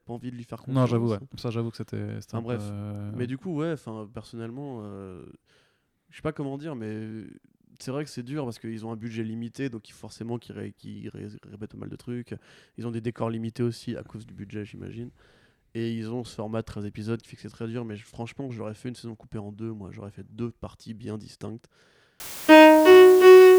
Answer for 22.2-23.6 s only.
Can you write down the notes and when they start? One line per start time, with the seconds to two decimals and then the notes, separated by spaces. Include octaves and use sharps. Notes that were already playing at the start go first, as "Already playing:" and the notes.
22.49 D#4
22.85 F#4
23.21 F#4